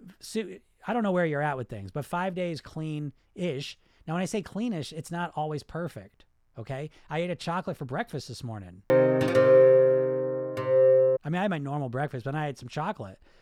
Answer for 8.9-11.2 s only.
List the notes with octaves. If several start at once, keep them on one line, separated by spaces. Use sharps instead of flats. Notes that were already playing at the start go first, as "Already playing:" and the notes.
Already playing: C3 D#3
D#3
F3
C3 D#3
C3